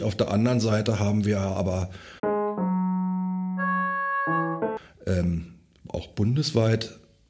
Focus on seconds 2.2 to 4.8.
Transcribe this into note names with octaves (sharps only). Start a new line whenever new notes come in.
G#3
F#3
C#5
E3
A3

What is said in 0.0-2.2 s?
Auf der anderen Seite haben wir aber